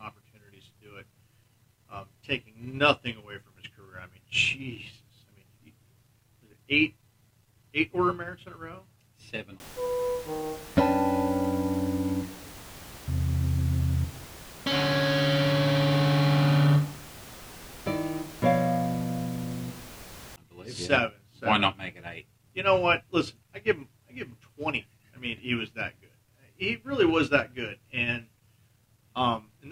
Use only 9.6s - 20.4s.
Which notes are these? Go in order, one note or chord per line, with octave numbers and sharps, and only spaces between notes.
B4
D#3
F#2 C#4 D4 B4 G5 A5
E2 C3
D3 C#4
D#3 E4 D5
B2 F3 C#5 D5 F5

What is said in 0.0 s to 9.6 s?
opportunities to do it um, taking nothing away from his career. I mean, Jesus. I mean, he, was it eight, eight order merits in a row. Seven,